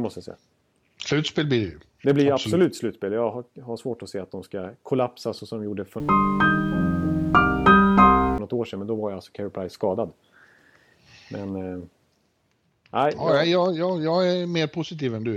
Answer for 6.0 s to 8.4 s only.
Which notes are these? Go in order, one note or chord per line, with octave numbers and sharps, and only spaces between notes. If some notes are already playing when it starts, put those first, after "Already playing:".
Already playing: D3
G3 C6 D#6
D#3 D#6 G6
F2
D#3
C2 D6 F6
G3 D#6 G6
C2 C6 D#6